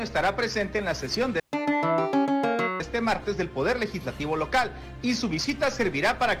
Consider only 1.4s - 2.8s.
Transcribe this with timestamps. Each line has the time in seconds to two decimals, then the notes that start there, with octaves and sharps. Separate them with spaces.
1.53 D4
1.67 D4
1.83 E3
1.98 G4
2.13 C#4
2.28 C#4
2.43 A#3
2.59 F#3